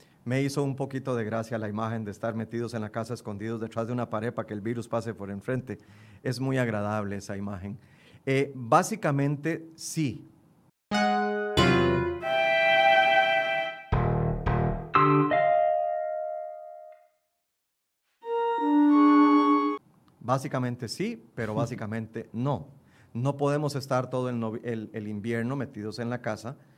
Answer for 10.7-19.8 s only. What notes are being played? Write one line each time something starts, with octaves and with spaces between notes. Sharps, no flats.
G#3 D#5 F#5
E2 C3 F#3 F4 B4
E5 G5
D#1
D#1
D3 G4 C6 D#6 E6
D#5 F5
A#4 A#5
D4
G#4 C#6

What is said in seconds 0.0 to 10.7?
me hizo un poquito de gracia la imagen de estar metidos en la casa escondidos detrás de una pared para que el virus pase por enfrente. Es muy agradable esa imagen. Eh, básicamente sí,